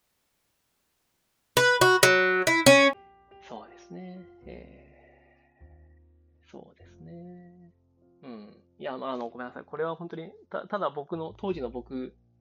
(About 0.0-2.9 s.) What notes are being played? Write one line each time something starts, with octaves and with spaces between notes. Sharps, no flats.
B4
F#4
F#3
E4
C#4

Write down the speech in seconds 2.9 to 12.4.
そうですね。えーそうですね。うん。いや、まあ、あの、ごめんなさい。これは本当に、たただ僕の、当時の僕